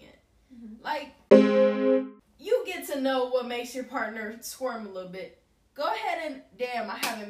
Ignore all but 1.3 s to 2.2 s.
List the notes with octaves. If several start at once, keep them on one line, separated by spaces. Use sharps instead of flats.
G#3 C4